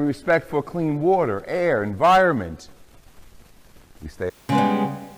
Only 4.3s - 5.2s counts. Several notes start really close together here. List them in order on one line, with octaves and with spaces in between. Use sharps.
C#3 G#3 B3 G3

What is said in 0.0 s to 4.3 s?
respect for clean water, air, environment, we stay